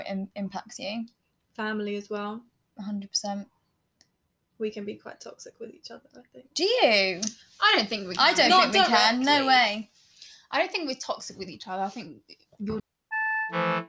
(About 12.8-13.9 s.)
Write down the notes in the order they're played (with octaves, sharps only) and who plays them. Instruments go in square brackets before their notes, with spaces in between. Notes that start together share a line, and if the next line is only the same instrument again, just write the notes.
[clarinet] A5
[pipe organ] E3 A3 [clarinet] F3